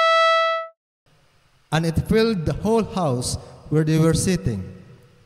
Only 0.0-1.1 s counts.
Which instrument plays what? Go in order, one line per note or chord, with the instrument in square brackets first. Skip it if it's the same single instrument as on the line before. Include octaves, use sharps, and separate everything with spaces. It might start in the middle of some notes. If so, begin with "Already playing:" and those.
Already playing: [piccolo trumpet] E5